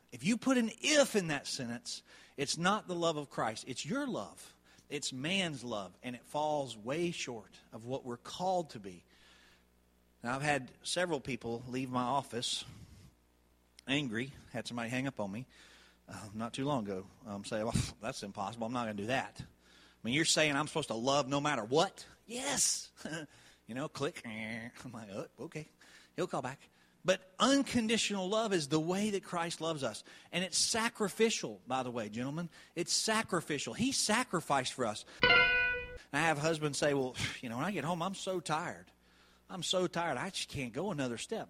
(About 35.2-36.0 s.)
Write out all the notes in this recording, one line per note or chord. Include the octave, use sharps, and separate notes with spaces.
B4
F5
B4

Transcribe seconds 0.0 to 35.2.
If you put an if in that sentence, it's not the love of Christ, it's your love. It's man's love, and it falls way short of what we're called to be. Now, I've had several people leave my office angry, had somebody hang up on me uh, not too long ago, um, say, well, that's impossible. I'm not going to do that. I mean, you're saying I'm supposed to love no matter what? Yes. you know, click. I'm like, oh, okay. He'll call back. But unconditional love is the way that Christ loves us. And it's sacrificial, by the way, gentlemen. It's sacrificial. He sacrificed for us.